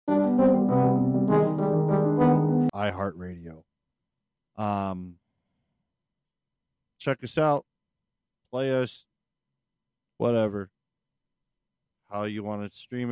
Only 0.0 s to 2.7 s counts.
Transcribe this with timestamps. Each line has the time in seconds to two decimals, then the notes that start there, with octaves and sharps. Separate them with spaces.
0.09 G3 D4
0.24 B3
0.38 G3 C4
0.54 G3
0.68 C3 B3
0.83 G3
0.98 C3
1.14 G3
1.29 D#3 G#3
1.44 D#3
1.58 G3 G#3
1.73 D#3
1.89 G3 G#3
2.04 D4
2.18 D#3 B3
2.33 G#3
2.48 B3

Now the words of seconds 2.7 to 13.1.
iHeartRadio. Um, check us out, play us, whatever. How you want to stream